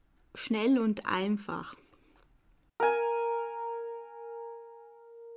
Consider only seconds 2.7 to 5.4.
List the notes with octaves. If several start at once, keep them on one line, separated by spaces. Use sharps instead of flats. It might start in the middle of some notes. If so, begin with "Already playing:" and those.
A#4 G#5